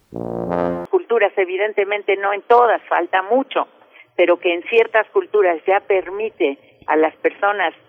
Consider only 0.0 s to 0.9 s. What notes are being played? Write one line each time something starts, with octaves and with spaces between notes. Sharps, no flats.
A#1
F2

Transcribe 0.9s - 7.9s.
culturas, evidentemente no en todas, falta mucho, pero que en ciertas culturas ya permite a las personas